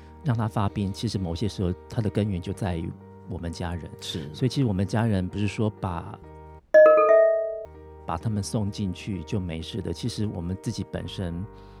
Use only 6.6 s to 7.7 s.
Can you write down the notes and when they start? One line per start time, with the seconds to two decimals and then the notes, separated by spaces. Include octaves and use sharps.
6.74 D#5
6.86 A#4
6.97 A4
7.09 E5